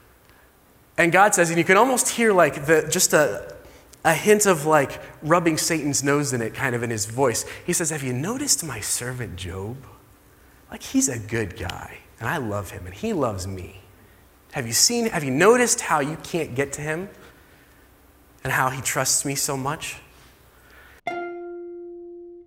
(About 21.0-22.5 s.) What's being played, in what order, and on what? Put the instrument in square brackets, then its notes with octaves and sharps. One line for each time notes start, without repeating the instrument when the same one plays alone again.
[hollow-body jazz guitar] F4 F5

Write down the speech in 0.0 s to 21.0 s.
And God says, and you can almost hear like the, just a, a hint of like rubbing Satan's nose in it kind of in his voice. He says, Have you noticed my servant Job? Like, he's a good guy, and I love him, and he loves me. Have you seen, have you noticed how you can't get to him and how he trusts me so much?